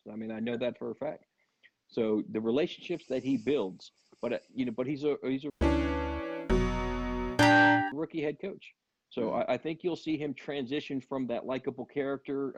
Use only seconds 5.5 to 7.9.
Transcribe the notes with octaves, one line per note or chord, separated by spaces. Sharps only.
D2 E3 C#4 D4
F1 B2 F#3
A#2 D4 G4 G5 A#5 G#6